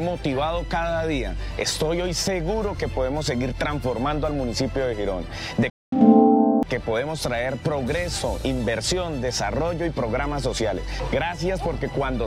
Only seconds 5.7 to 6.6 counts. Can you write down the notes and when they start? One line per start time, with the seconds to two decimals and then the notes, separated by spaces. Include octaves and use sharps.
5.92 C4
5.95 D4
5.98 A#3
6.01 A3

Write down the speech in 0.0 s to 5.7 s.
motivado cada día. Estoy hoy seguro que podemos seguir transformando al municipio de Girón, de